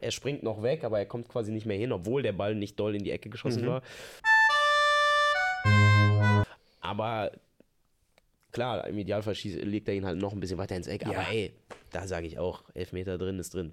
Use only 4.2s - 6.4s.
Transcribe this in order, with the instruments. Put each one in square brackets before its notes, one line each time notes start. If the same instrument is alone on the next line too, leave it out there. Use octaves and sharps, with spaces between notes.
[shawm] A5
D5
F#5
[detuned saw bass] G#2 [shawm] C5
[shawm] B4